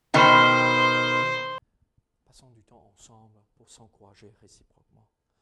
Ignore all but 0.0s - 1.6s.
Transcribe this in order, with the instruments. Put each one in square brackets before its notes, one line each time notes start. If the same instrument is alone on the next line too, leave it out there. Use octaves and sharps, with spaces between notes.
[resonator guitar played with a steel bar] B2 D#3 G5 [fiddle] C5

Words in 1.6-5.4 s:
Passons du temps ensemble pour s'encourager réciproquement.